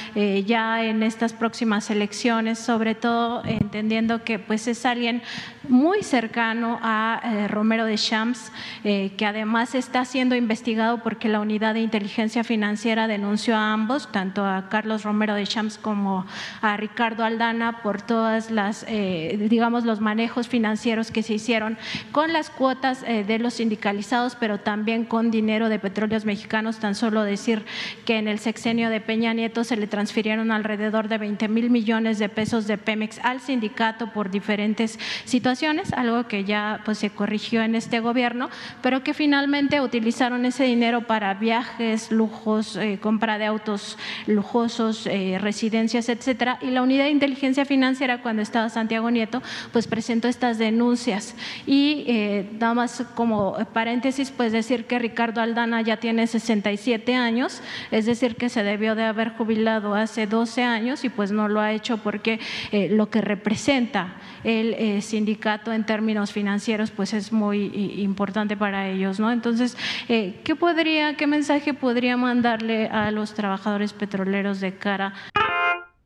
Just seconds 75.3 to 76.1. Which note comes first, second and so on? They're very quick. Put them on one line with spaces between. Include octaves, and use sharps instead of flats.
G#4 A4 C5 F4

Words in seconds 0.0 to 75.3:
eh, ya en estas próximas elecciones, sobre todo entendiendo que pues es alguien muy cercano a eh, Romero de Champs, eh, que además está siendo investigado porque la unidad de inteligencia financiera denunció a ambos, tanto a Carlos Romero de Champs como a Ricardo Aldana por todas las, digamos, los manejos financieros que se hicieron con las cuotas de los sindicalizados, pero también con dinero de petróleos mexicanos. Tan solo decir que en el sexenio de Peña Nieto se le transfirieron alrededor de 20 mil millones de pesos de Pemex al sindicato por diferentes situaciones, algo que ya pues, se corrigió en este gobierno, pero que finalmente utilizaron ese dinero para viajes, lujos, eh, compra de autos lujosos, eh, residencias, etcétera. Y la unidad de inteligencia financiera, cuando estaba Santiago Nieto, pues presentó estas denuncias. Y eh, nada más como paréntesis, pues decir que Ricardo Aldana ya tiene 67 años, es decir, que se debió de haber jubilado hace 12 años y pues no lo ha hecho porque eh, lo que representa el eh, sindicato en términos financieros pues es muy importante para ellos, ¿no? Entonces, eh, ¿qué podría, qué mensaje podría mandarle a los trabajadores petroleros de cara